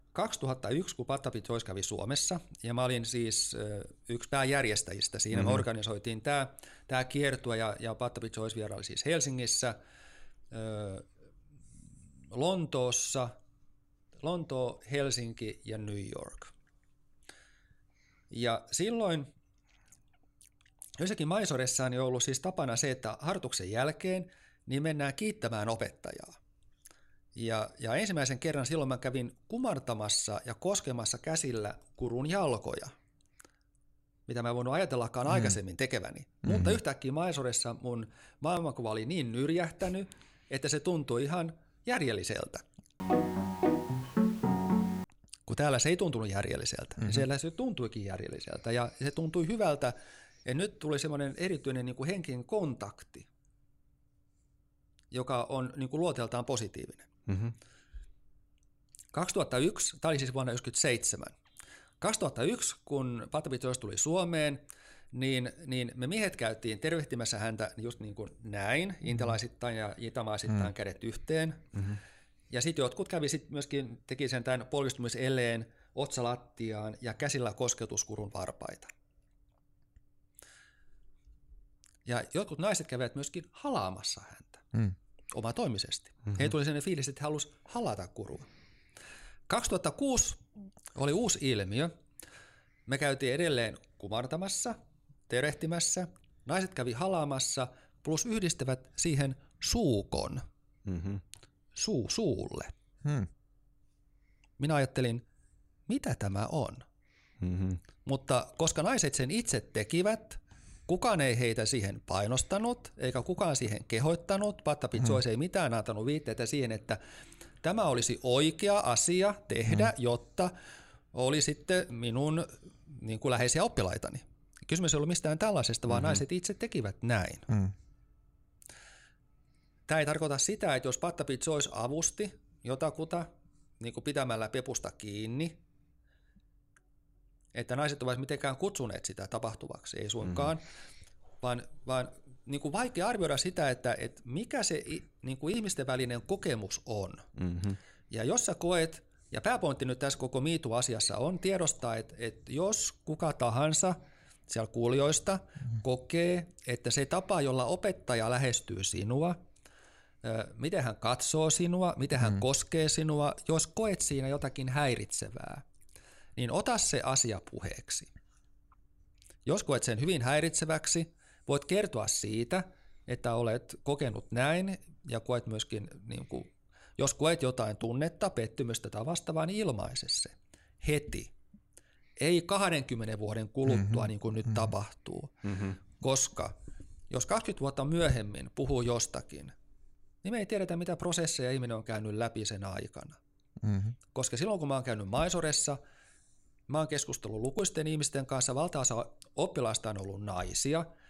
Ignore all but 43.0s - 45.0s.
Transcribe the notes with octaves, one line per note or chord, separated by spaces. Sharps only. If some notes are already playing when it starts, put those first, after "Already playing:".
Already playing: F#2
E3 B3 D#4 F#4
G2
E3 B3 D#4 F#4
C3
F#3 A3
F#2 C3
F#3 A3